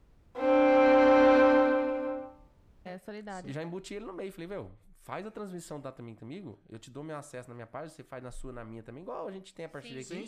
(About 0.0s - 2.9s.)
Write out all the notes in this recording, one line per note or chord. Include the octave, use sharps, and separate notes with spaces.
C4 D4